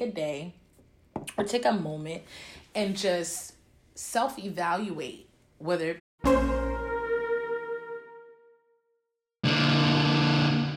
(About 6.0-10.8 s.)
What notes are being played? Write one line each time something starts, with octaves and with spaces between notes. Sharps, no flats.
A#1 C#4 A#4 C5
D3 A#3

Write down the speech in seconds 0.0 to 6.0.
a day or take a moment and just self evaluate whether it